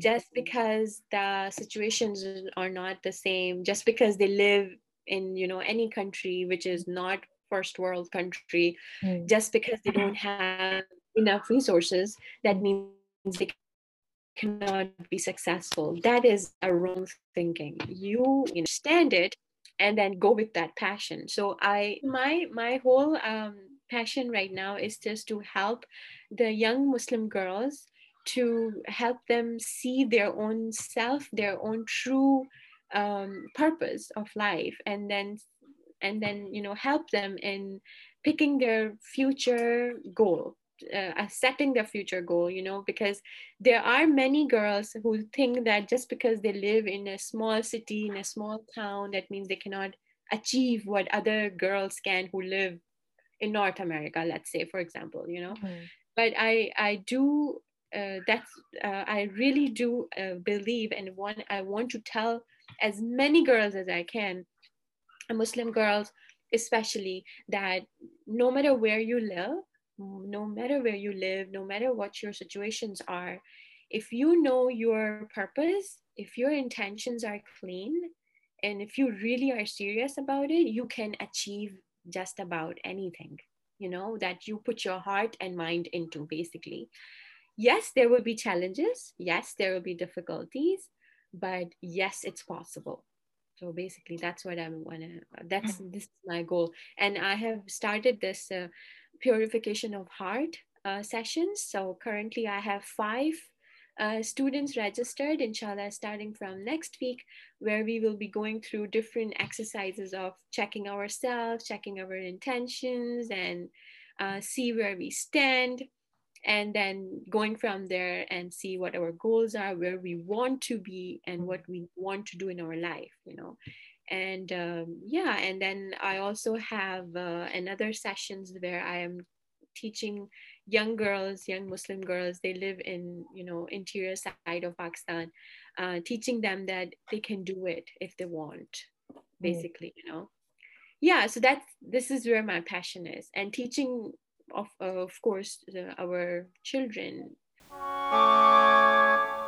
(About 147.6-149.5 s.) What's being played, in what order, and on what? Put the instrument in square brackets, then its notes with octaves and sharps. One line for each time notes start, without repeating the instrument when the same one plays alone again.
[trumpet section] C#4 F#4 C#6
[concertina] A3 C#5 G#5 [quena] D6